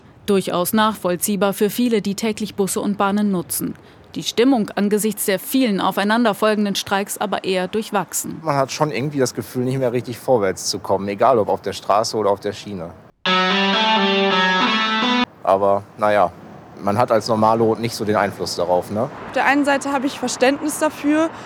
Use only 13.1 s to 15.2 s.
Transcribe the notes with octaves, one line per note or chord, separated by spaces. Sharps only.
F#3
G3
A3
G3
F#3
B3
A3
B3